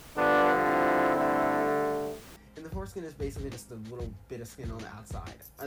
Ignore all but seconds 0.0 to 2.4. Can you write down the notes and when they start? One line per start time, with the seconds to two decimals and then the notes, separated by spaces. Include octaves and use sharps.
0.17 G2 D3 F3 B3 D4
0.66 C4 E4
1.15 G2 D3 A3